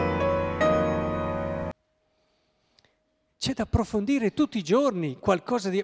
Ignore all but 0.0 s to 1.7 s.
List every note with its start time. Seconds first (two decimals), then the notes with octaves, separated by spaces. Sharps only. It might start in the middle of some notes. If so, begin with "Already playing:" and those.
Already playing: F2 D#3 F#3 A#3 B4
0.20 C#5
0.60 F2 D#3 F#3 A#3 D#5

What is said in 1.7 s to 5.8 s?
C'è da approfondire tutti i giorni qualcosa di...